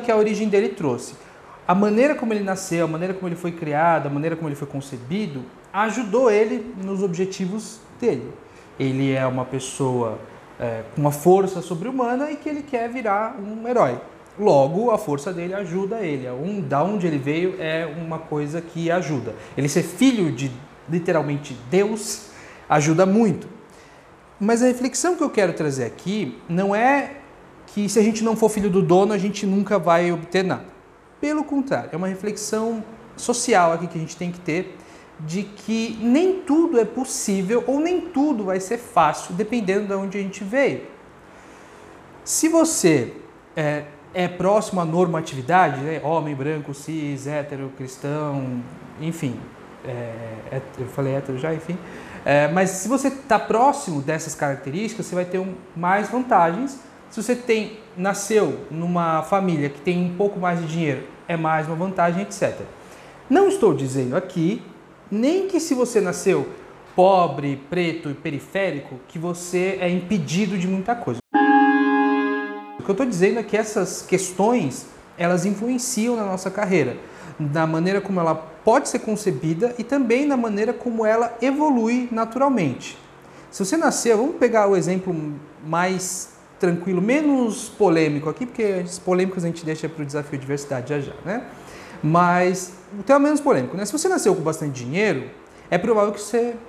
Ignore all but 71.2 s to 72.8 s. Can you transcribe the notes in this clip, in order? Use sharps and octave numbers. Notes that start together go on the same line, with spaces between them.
G#3 C#4 D4 G#5